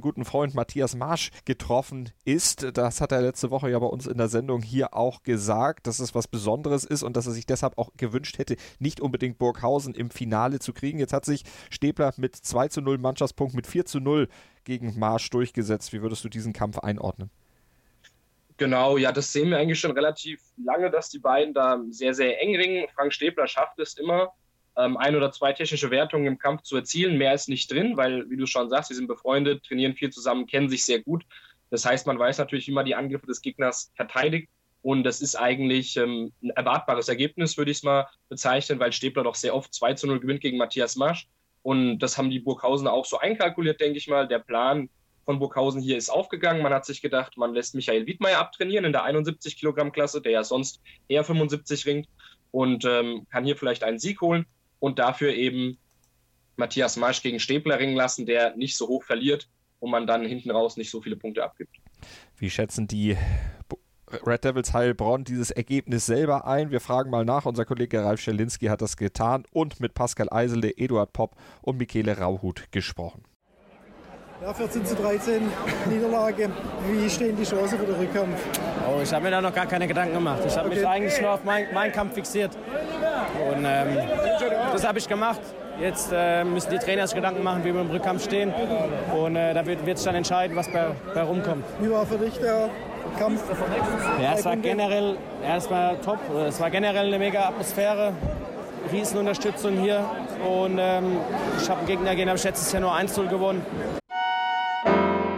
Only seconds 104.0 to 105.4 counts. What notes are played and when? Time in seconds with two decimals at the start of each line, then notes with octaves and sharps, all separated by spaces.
104.12 F#5 A#5
104.85 F2 G3 A3 E4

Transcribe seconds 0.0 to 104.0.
guten Freund Matthias Marsch getroffen ist. Das hat er letzte Woche ja bei uns in der Sendung hier auch gesagt, dass es was Besonderes ist und dass er sich deshalb auch gewünscht hätte, nicht unbedingt Burghausen im Finale zu kriegen. Jetzt hat sich Stäbler mit 2 zu 0 Mannschaftspunkt mit 4 zu 0 gegen Marsch durchgesetzt. Wie würdest du diesen Kampf einordnen? Genau, ja, das sehen wir eigentlich schon relativ lange, dass die beiden da sehr, sehr eng ringen. Frank Stäbler schafft es immer, ähm, ein oder zwei technische Wertungen im Kampf zu erzielen. Mehr ist nicht drin, weil, wie du schon sagst, sie sind befreundet, trainieren viel zusammen, kennen sich sehr gut. Das heißt, man weiß natürlich, wie man die Angriffe des Gegners verteidigt. Und das ist eigentlich ähm, ein erwartbares Ergebnis, würde ich es mal bezeichnen, weil Stäbler doch sehr oft 2 zu 0 gewinnt gegen Matthias Marsch. Und das haben die Burghausener auch so einkalkuliert, denke ich mal. Der Plan von Burghausen hier ist aufgegangen. Man hat sich gedacht, man lässt Michael Wiedmeier abtrainieren in der 71 Kilogramm Klasse, der ja sonst eher 75 ringt und ähm, kann hier vielleicht einen Sieg holen und dafür eben Matthias Marsch gegen Stäbler ringen lassen, der nicht so hoch verliert und man dann hinten raus nicht so viele Punkte abgibt. Wie schätzen die Red Devils Heilbronn dieses Ergebnis selber ein. Wir fragen mal nach. Unser Kollege Ralf Schelinski hat das getan und mit Pascal Eisele, Eduard Popp und Michele Rauhut gesprochen. Ja, 14 zu 13 Niederlage. Wie stehen die Chancen für den Rückkampf? Oh, ich habe mir da noch gar keine Gedanken gemacht. Ich habe okay. mich eigentlich nur auf meinen mein Kampf fixiert. Und ähm, das habe ich gemacht. Jetzt äh, müssen die Trainer sich Gedanken machen, wie wir im Rückkampf stehen. Und äh, da wird es dann entscheiden, was bei, bei rumkommt. Wie war für dich der Kampf? Ja, es war generell erstmal top. Es war generell eine mega Atmosphäre. Riesenunterstützung hier. Und ähm, ich habe einen Gegner gegen, habe ich letztes Jahr nur 1-0 gewonnen.